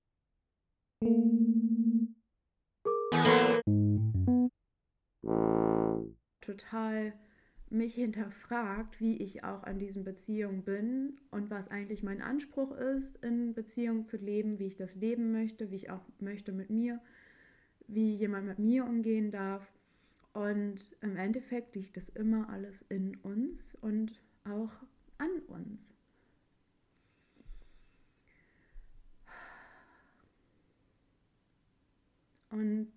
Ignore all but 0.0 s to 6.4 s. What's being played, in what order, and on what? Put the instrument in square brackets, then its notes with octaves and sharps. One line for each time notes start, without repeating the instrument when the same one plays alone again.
[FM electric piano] A3 A#3
[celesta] G#4 A#4 D6
[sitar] D#2 A3 [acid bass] B3
[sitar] A2 E3 F#3 [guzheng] A#3 [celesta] A4 B4 C#6
[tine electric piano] G#2
A2
F#2
B3
[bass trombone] A1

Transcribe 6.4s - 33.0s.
total mich hinterfragt, wie ich auch an diesen Beziehungen bin und was eigentlich mein Anspruch ist, in Beziehungen zu leben, wie ich das leben möchte, wie ich auch möchte mit mir, wie jemand mit mir umgehen darf. Und im Endeffekt liegt das immer alles in uns und auch an uns. Und